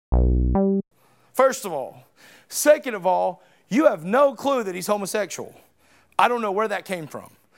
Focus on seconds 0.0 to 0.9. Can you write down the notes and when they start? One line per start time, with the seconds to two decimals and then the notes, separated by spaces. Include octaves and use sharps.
0.12 B1
0.55 G3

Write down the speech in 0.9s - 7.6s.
First of all. Second of all, you have no clue that he's homosexual. I don't know where that came from.